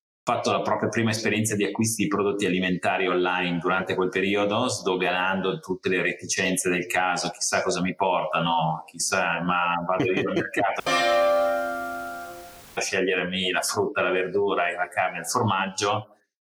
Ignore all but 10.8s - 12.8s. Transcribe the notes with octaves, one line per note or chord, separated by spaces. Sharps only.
C4 F4 D5